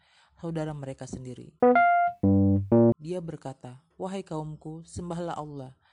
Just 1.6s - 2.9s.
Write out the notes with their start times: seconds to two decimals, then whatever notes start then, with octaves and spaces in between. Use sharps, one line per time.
1.63 B3
1.75 F5
2.23 G2
2.72 A#2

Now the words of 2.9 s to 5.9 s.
Dia berkata, Wahai kaumku, sembahlah Allah.